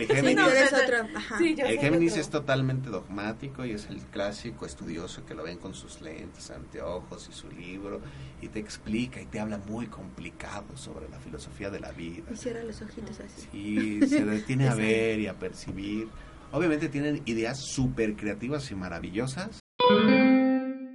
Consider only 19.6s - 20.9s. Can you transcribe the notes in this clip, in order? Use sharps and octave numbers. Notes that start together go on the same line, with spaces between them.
B4
G#3
A3
C4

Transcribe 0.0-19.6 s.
el sí, Géminis- no, Tú eres pero- otro, ajá. Sí, yo El soy Géminis otro. es totalmente dogmático y es el clásico estudioso que lo ven con sus lentes, anteojos y su libro y te explica y te habla muy complicado sobre la filosofía de la vida. Y cierra los ojitos así. Y se detiene a ver y a percibir. Obviamente tienen ideas súper creativas y maravillosas.